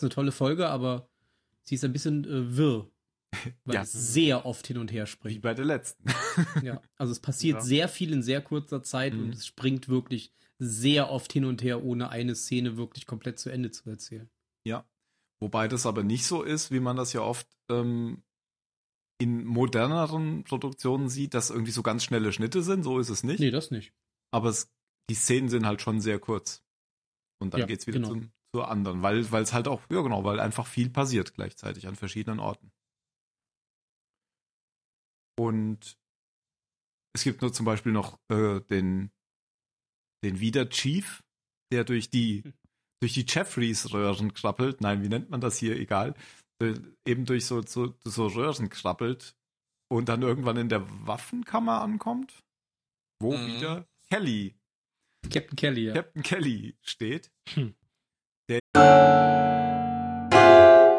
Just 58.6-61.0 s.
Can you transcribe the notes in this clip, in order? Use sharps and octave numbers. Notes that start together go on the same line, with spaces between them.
F#2 D3 A#3 C#4 E4 E6
C4 F4 G4 G#4 E5 F#5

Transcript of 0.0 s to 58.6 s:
eine tolle Folge, aber sie ist ein bisschen äh, wirr. Weil Ja. es sehr oft hin und her wie springt. bei der letzten. Ja, also es passiert Ja. sehr viel in sehr kurzer Zeit Mhm. und es springt wirklich sehr oft hin und her, ohne eine Szene wirklich komplett zu Ende zu erzählen. Ja. Wobei das aber nicht so ist, wie man das ja oft ähm, in moderneren Produktionen sieht, dass irgendwie so ganz schnelle Schnitte sind. So ist es nicht. Nee, das nicht. Aber es, die Szenen sind halt schon sehr kurz. Und dann Ja, geht's wieder genau. zum, zur anderen, weil weil es halt auch, ja genau, weil einfach viel passiert gleichzeitig an verschiedenen Orten. Und es gibt nur zum Beispiel noch äh, den den Wieder Chief, der durch die durch die Jeffreys Röhren krabbelt. Nein, wie nennt man das hier? Egal. Äh, eben durch so so so Röhren krabbelt und dann irgendwann in der Waffenkammer ankommt, wo Mhm. wieder Kelly Captain Kelly, ja. Captain Kelly steht, Hm. Der